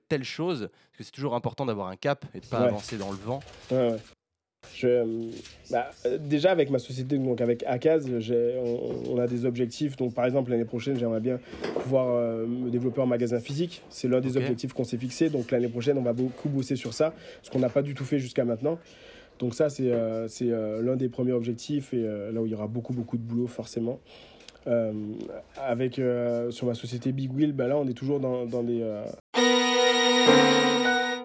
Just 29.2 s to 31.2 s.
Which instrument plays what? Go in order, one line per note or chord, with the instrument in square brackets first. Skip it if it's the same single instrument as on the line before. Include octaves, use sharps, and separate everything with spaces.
[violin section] B3 A#4 A#6
[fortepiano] D3 A#3 C4
F#5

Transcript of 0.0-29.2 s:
telle chose? Parce que c'est toujours important d'avoir un cap et de pas Ouais. avancer dans le vent. Je, euh, bah, déjà avec ma société, donc avec ACAS, on, on a des objectifs. Donc par exemple l'année prochaine, j'aimerais bien pouvoir euh, me développer en magasin physique. C'est l'un des objectifs qu'on s'est fixé. Donc l'année prochaine, on va beaucoup bosser sur ça, ce qu'on n'a pas du tout fait jusqu'à maintenant. Donc ça, c'est euh, euh, l'un des premiers objectifs et là où il y aura beaucoup beaucoup de boulot forcément. Avec sur ma société Big Wheel, bah là on est toujours dans, dans des